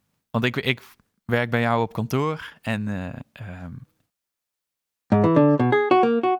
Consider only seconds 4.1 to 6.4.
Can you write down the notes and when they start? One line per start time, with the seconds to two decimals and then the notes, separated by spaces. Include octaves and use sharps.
5.12 G#2
5.24 E3
5.36 D3
5.59 B2
5.72 G#4
5.91 F#4
6.03 A#3
6.23 F#4